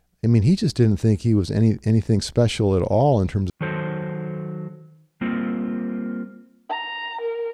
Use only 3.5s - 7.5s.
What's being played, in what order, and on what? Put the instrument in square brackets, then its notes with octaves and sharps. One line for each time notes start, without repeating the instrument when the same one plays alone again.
[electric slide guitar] D#3 F#3 A4 C5
G3 A#3 C4 F4
[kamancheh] A#5
A#4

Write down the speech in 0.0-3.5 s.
I mean, he just didn't think he was any anything special at all in terms